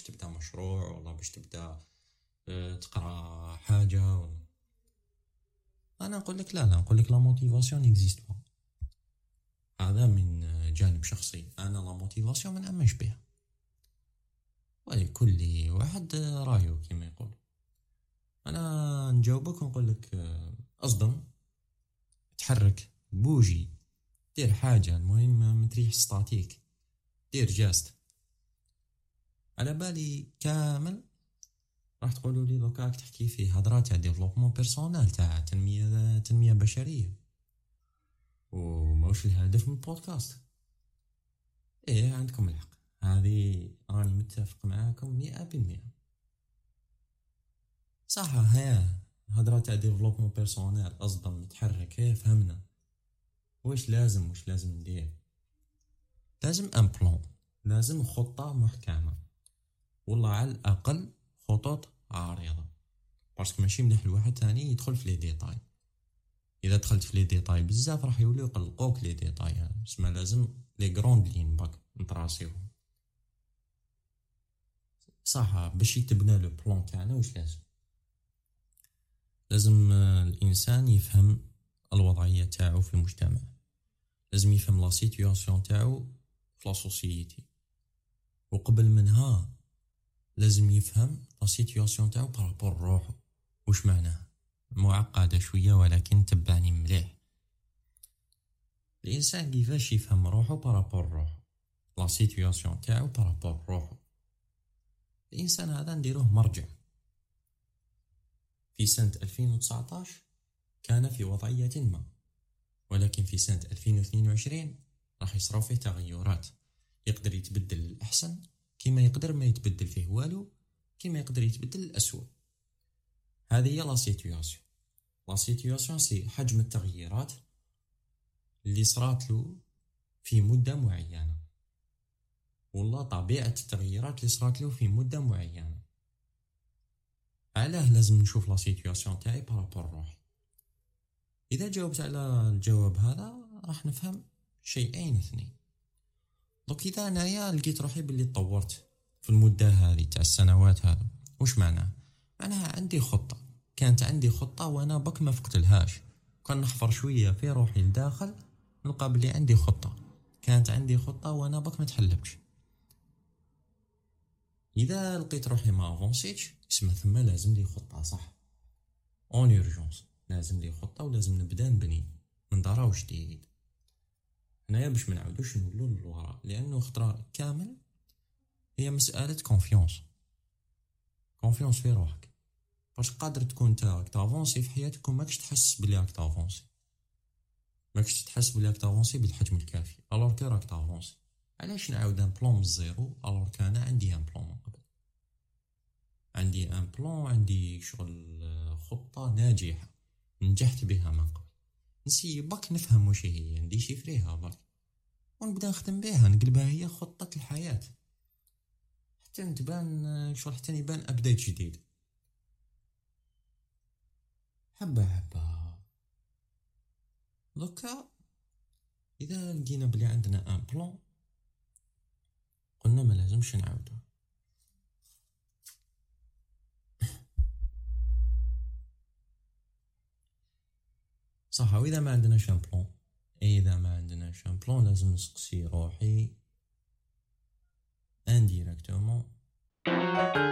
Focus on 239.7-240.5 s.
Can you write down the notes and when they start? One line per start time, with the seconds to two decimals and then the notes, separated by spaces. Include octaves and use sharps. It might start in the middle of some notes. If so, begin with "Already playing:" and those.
239.87 C3 E3 F3 C5
239.99 F#3
240.15 C#5 D#5 F#5
240.35 D3 G#4 F6 G6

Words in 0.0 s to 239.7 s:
تبدأ مشروع ولا باش تبدأ آه، تقرأ حاجة ولا أنا نقول لك لا لا نقول لك la motivation existe pas هذا من جانب شخصي. أنا la motivation ما نامنش بها. ولكل واحد رأيه كما يقول. أنا نجاوبك ونقول لك آه، أصدم. تحرك بوجي. دير حاجة المهم ما تريح statique دير geste. على بالي كامل راح تقولوا لي دوكا تحكي في هضره تاع développement personnel تاع تنمية تنمية بشرية. وما واش الهدف من البودكاست؟ إيه عندكم الحق. هذه راني متفق معاكم مئة بالمئة. صح ها هضرة تاع développement personnel أصدم تحرك هي فهمنا. واش لازم واش لازم ندير؟ لازم un plan لازم خطة محكمة. والله على الأقل خطوط عريضة parce que ماشي مليح الواحد تاني يدخل في les détails إذا دخلت في les détails بزاف راح يوليو يقلقوك les détails. اسما لازم les grandes lignes باش ن tracer هم صح باش يتبنى le plan تاعنا واش لازم؟ لازم الإنسان يفهم الوضعية تاعو في المجتمع. لازم يفهم la situation تاعو في la société وقبل منها لازم يفهم la situation تاعو par rapport روحو وش معناه معقدة شوية ولكن تبعني مليح. الإنسان كيفاش يفهم روحو par rapport روحو la situation تاعو par rapport روحو الإنسان هذا نديروه مرجع. في سنة 2019 كان في وضعية ما. ولكن في سنة 2022 راح يصراو فيه تغيرات. يقدر يتبدل للأحسن كيما يقدر ما يتبدل فيه والو كيما يقدر يتبدل للأسوأ هذه هي la situation la situation c'est حجم التغييرات اللي صرات له في مدة معينة. والله طبيعة التغييرات اللي صرات له في مدة معينة. علاه لازم نشوف la situation تاعي par rapport روحي إذا جاوبت على الجواب هذا راح نفهم شيئين اثنين. دوك إذا أنايا لقيت روحي باللي تطورت في المدة هذه تاع السنوات هذا. وش معناه؟ معناها عندي خطة. كانت عندي خطة وأنا بالك ما فقتلهاش كان نحفر شوية في روحي لداخل نلقى بلي عندي خطة. كانت عندي خطة وأنا بك ما تحلبش. إذا لقيت روحي ما avancé يتش اسمها ثم لازم لي خطة صح؟ en urgence لازم لي خطة ولازم نبدأ نبني من دارا جديد. هنايا باش ما نعاودوش نولو للوراء لأنه خطرة كامل هي مسألة confiance confiance في روحك. باش قادر تكون أنت راك t'avancer في حياتك وماكش تحس بلي راك t'avancer ماكش تحس بلي راك t'avancer بالحجم الكافي alors كي راك t'avancer علاش نعاود un plan من ال zéro alors كان عندي un plan من قبل؟ عندي un plan عندي شغل خطة ناجحة. نجحت بها من قبل. نسيي بالك نفهم واش هي ن déchiffrer يها بالك. ونبدا نخدم بها نقلبها هي خطة الحياة. حتى تبان شغل حتى يبان update جديد. حبة حبة. donc إذا لقينا بلي عندنا un plan قلنا ما لازمش نعاودو. صح وإذا ما عندناش un plan. إذا ما عندناش un plan لازم نسقسي روحي indirectement